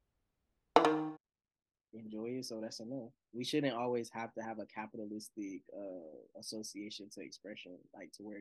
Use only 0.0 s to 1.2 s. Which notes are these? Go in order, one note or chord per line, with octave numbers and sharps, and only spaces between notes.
E3
D#3